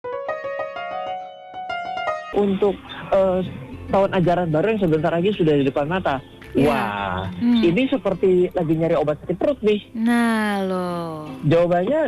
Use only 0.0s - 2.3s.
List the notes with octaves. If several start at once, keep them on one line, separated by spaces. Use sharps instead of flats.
B4
C#5
D#5
C#5
D#5
F5
F#5
F#5
F#5
F5
F#5
F5
D#5